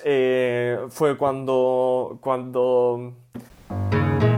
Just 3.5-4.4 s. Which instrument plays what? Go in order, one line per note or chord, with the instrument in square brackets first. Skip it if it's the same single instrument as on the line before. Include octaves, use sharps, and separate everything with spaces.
[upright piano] G1
[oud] D#2 C#3
[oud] A#2 G#3 [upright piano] E3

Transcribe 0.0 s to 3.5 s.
Eh, fue cuando, cuando